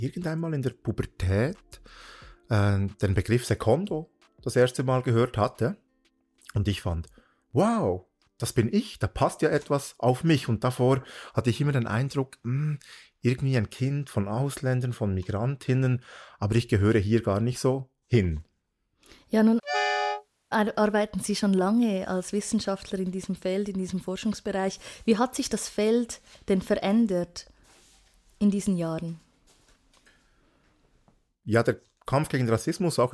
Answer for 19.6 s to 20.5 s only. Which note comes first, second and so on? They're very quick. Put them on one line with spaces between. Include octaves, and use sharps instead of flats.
D5 F#5 G#4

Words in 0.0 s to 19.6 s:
irgendeinmal in der Pubertät äh, den Begriff Secondo das erste Mal gehört hatte. Und ich fand, wow, das bin ich, da passt ja etwas auf mich. Und davor hatte ich immer den Eindruck, mh, hm, irgendwie ein Kind von Ausländern, von Migrantinnen, aber ich gehöre hier gar nicht so hin. Ja, nun